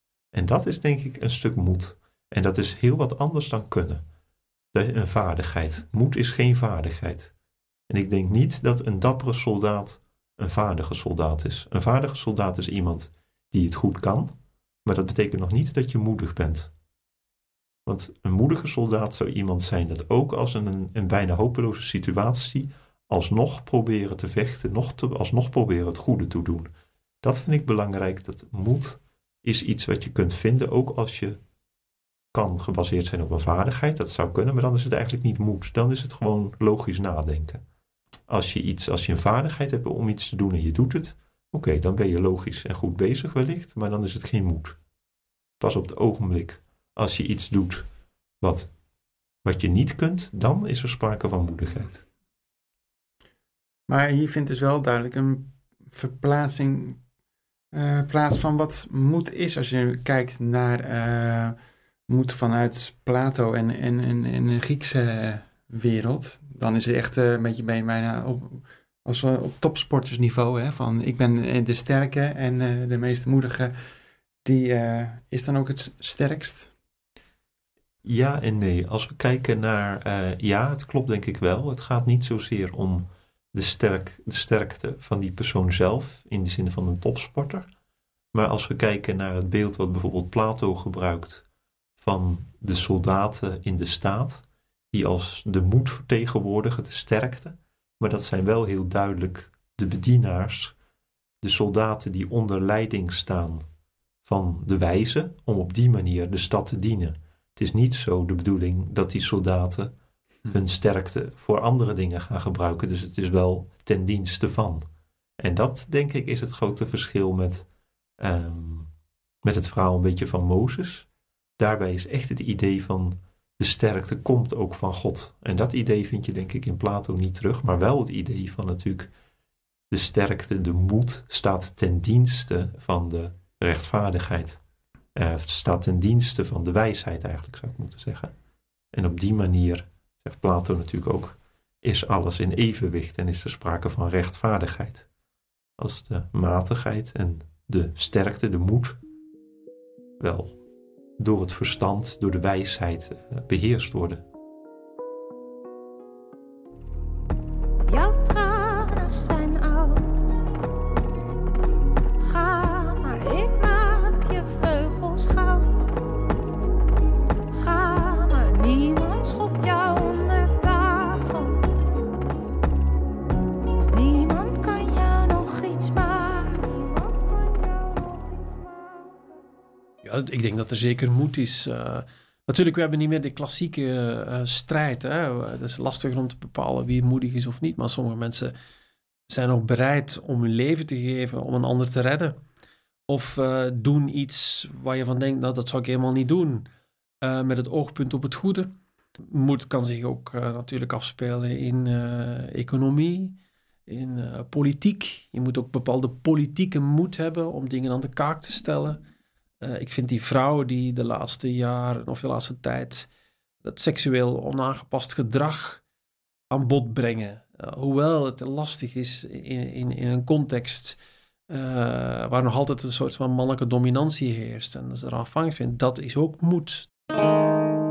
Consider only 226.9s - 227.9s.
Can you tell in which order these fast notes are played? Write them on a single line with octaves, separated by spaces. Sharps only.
D#4 A3 G#3 D#3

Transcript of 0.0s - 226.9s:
En dat is denk ik een stuk moed. En dat is heel wat anders dan kunnen. Een vaardigheid. Moed is geen vaardigheid. En ik denk niet dat een dappere soldaat een vaardige soldaat is. Een vaardige soldaat is iemand die het goed kan, maar dat betekent nog niet dat je moedig bent. Want een moedige soldaat zou iemand zijn dat ook als een, een bijna hopeloze situatie alsnog proberen te vechten, nog alsnog proberen het goede te doen. Dat vind ik belangrijk, dat moed is iets wat je kunt vinden, ook als je kan gebaseerd zijn op een vaardigheid. Dat zou kunnen, maar dan is het eigenlijk niet moed. Dan is het gewoon logisch nadenken. Als je, iets, als je een vaardigheid hebt om iets te doen en je doet het, oké, dan ben je logisch en goed bezig wellicht, maar dan is het geen moed. Pas op het ogenblik, als je iets doet wat, wat je niet kunt, dan is er sprake van moedigheid. Maar hier vindt dus wel duidelijk een verplaatsing uh, plaats van wat moed is. Als je kijkt naar uh, moed vanuit Plato en, en, en, de Griekse wereld, dan is het echt uh, een beetje bijna op, als op topsportersniveau. Hè, van ik ben de sterke en de meest moedige, die is dan ook het sterkst. Ja en nee. Als we kijken naar, ja, het klopt denk ik wel. Het gaat niet zozeer om de, sterk, de sterkte van die persoon zelf, in de zin van een topsporter. Maar als we kijken naar het beeld wat bijvoorbeeld Plato gebruikt van de soldaten in de staat, die als de moed vertegenwoordigen, de sterkte, maar dat zijn wel heel duidelijk de bedienaars, de soldaten die onder leiding staan van de wijze, om op die manier de stad te dienen. Het is niet zo de bedoeling dat die soldaten hun sterkte voor andere dingen gaan gebruiken. Dus het is wel ten dienste van. En dat, denk ik, is het grote verschil met, um, met het verhaal een beetje van Mozes. Daarbij is echt het idee van de sterkte komt ook van God. En dat idee vind je denk ik in Plato niet terug, maar wel het idee van natuurlijk de sterkte, de moed staat ten dienste van de rechtvaardigheid. Uh, staat ten dienste van de wijsheid eigenlijk, zou ik moeten zeggen. En op die manier, zegt Plato natuurlijk ook, is alles in evenwicht en is er sprake van rechtvaardigheid. Als de matigheid en de sterkte, de moed, wel door het verstand, door de wijsheid eh, beheerst worden. Ik denk dat er zeker moed is. Uh, natuurlijk, we hebben niet meer de klassieke uh, strijd. Hè? Het is lastiger om te bepalen wie moedig is of niet. Maar sommige mensen zijn ook bereid om hun leven te geven om een ander te redden. Of doen iets waar je van denkt, nou dat zou ik helemaal niet doen. met het oogpunt op het goede. Moed kan zich ook natuurlijk afspelen in economie, in politiek. Je moet ook bepaalde politieke moed hebben om dingen aan de kaak te stellen. Uh, ik vind die vrouwen die de laatste jaren of de laatste tijd dat seksueel onaangepast gedrag aan bod brengen. Uh, hoewel het lastig is in, in, in een context uh, waar nog altijd een soort van mannelijke dominantie heerst. En als er afhankelijk vindt, dat is ook moed.